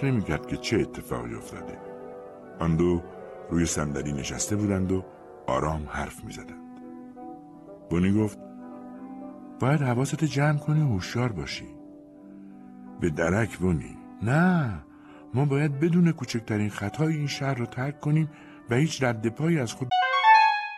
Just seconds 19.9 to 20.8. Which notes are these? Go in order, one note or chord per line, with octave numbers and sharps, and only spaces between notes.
F#5
C5
C#6
A5
G#5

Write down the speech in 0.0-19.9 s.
نمی‌کرد که چه اتفاقی افتاده آن دو روی صندلی نشسته بودند و آرام حرف می زدند. بونی گفت باید حواست جمع کنی هوشیار باشی. به درک بونی. نه ما باید بدون کوچکترین خطای این شهر رو ترک کنیم و هیچ رد پایی از خود